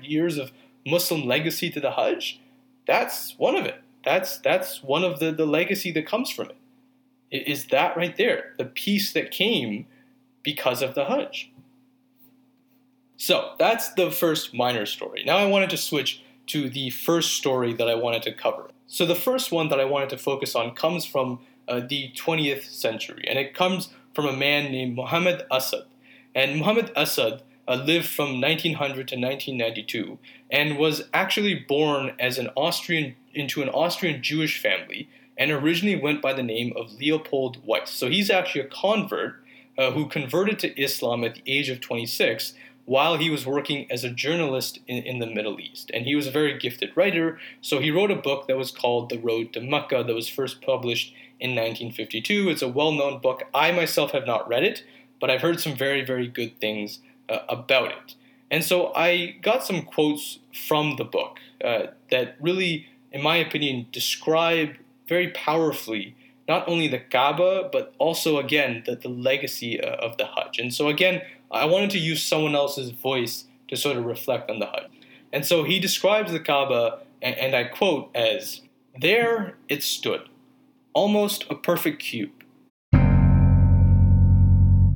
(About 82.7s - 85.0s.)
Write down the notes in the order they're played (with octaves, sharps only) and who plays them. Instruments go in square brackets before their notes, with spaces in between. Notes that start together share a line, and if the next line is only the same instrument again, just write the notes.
[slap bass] F#1 E2 C4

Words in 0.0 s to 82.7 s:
years of Muslim legacy to the Hajj. That's one of it. That's, that's one of the, the legacy that comes from it. it. Is that right there, the peace that came because of the Hajj. So that's the first minor story. Now I wanted to switch to the first story that I wanted to cover. So the first one that I wanted to focus on comes from uh, the 20th century, and it comes from a man named Muhammad Asad. And Muhammad Asad uh, lived from 1900 to 1992 and was actually born as an Austrian into an Austrian Jewish family and originally went by the name of Leopold Weiss. So he's actually a convert uh, who converted to Islam at the age of 26 while he was working as a journalist in, in, the Middle East. And he was a very gifted writer, so he wrote a book that was called The Road to Mecca that was first published in 1952. It's a well known book. I myself have not read it, but I've heard some very, very good things uh, about it. And so I got some quotes from the book uh, that really, in my opinion, describe very powerfully not only the Kaaba, but also, again, the, the legacy uh, of the Hajj. And so, again, I wanted to use someone else's voice to sort of reflect on the Hajj. And so he describes the Kaaba, and, and I quote, as There it stood, almost a perfect cube,